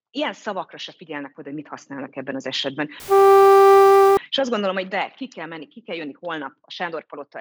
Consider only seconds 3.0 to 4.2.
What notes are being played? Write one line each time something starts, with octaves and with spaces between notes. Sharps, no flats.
G4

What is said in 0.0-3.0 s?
ilyen szavakra se figyelnek oda, hogy mit használnak ebben az esetben.